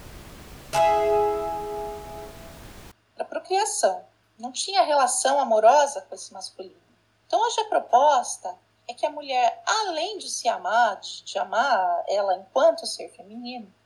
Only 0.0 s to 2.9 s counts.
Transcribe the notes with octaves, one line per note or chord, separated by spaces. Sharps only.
E4 G#4 B4 E5